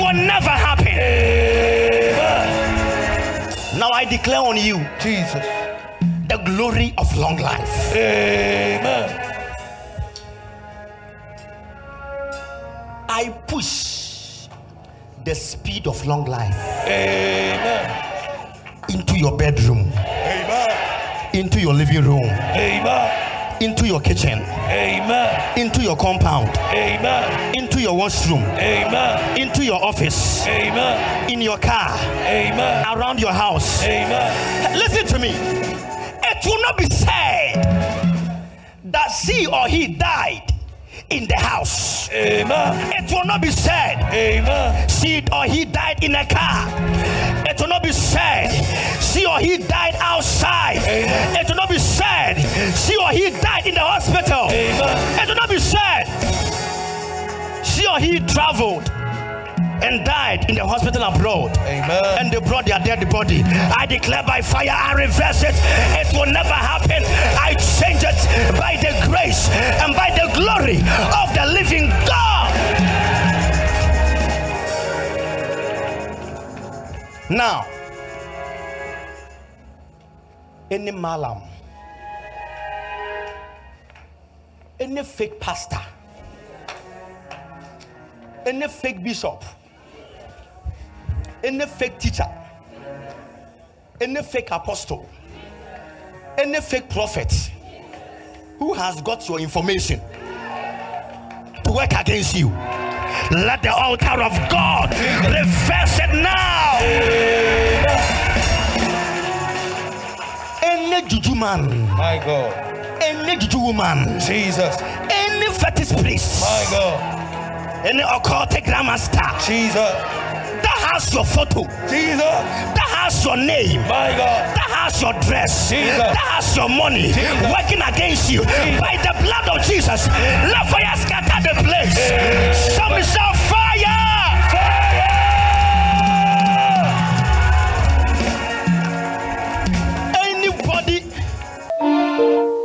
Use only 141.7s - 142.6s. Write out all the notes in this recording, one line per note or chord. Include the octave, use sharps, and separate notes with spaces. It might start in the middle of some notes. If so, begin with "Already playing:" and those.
Already playing: E5
D4 F4 A#5
F5
A#4
A#5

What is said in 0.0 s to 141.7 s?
will never happen. Now I declare on you Jesus. the glory of long life. Amen. I push the speed of long life Amen. Into your bedroom, Amen. into your living room, Amen. into your kitchen, Amen. into your compound, Amen. into your washroom, Amen. into your office, Amen. in your car, Amen. around your house. Amen. Listen to me. It will not be said that she or he died in the house. Amen. It will not be said Amen. she or he died in a car. It will not be said she or he died outside. Amen. It will not be said she or he died in the hospital. Amen. It will not be said she or he traveled and died in the hospital abroad. Amen. And they brought their dead body. I declare by fire, I reverse it. It will never happen. I change it by the grace and by the glory of the living God. Now, any malam, any fake pastor, any fake bishop, any fake teacher, any fake apostle, any fake prophet who has got your information work against you. Let the altar of God reverse it now. Any juju man, My God. any juju woman, Jesus. any fetish priest, My God. any occultic grammar star Jesus. that has your photo, Jesus. that has your name, My God. that has your dress, Jesus. that has your money working against you by the blood of Jesus. Let fire scatter the place. Some shout fire. Anybody